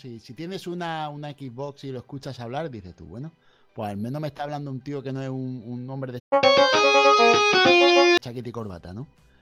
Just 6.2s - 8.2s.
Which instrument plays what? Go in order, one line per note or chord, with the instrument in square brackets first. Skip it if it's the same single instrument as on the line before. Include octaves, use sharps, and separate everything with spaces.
[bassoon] C#4
[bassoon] C4 [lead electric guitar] C#5
[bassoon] C#4 [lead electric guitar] C5
[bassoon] D#4 [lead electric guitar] G#4
[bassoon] C#4
C#4
C#4
A#3
[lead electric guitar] G#4
F#4
[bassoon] C4 [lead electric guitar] F4
[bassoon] C#4
C#4